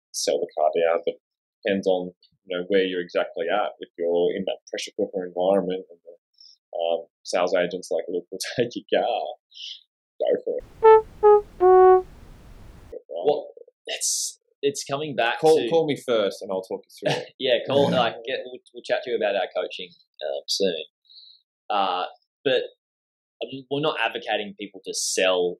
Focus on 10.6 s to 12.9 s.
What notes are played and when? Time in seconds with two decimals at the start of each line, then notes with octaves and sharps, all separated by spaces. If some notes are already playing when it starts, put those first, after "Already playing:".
10.84 A4
11.24 G#4
11.62 F#4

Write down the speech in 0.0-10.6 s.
sell the car down. But depends on you know where you're exactly at. If you're in that pressure cooker environment, and the um, sales agents like, look, we'll take your car, go for